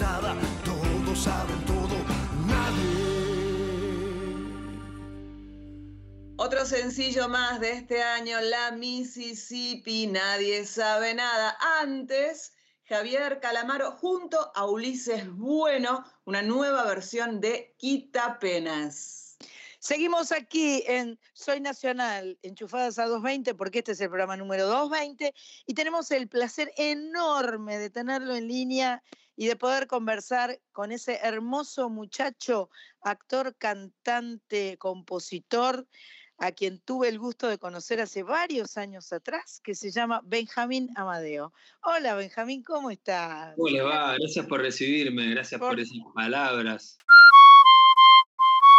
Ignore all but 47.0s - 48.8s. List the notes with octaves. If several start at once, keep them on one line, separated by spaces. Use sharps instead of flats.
F6
C#6
C6
C6
C6
C#6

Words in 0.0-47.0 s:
nada, saben todo. Nadie. Otro sencillo más de este año, La Mississippi, nadie sabe nada. Antes, Javier Calamaro junto a Ulises Bueno, una nueva versión de Quita Penas. Seguimos aquí en Soy Nacional, enchufadas a 220, porque este es el programa número 220, y tenemos el placer enorme de tenerlo en línea y de poder conversar con ese hermoso muchacho, actor, cantante, compositor, a quien tuve el gusto de conocer hace varios años atrás, que se llama Benjamín Amadeo. Hola Benjamín, ¿cómo estás? ¿Cómo le va? Gracias por recibirme, gracias por, Por- esas palabras.